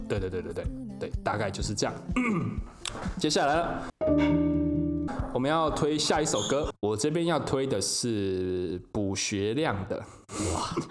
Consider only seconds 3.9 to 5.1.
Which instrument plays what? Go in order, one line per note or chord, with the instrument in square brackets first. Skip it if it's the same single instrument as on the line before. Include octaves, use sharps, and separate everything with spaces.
[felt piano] D#5
D#2 D4 D5
E3
D#2
E3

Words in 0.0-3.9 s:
对对对对对对，大概就是这样。接下来